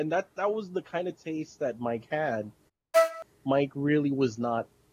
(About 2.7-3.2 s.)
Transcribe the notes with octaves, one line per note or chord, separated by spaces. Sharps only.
E5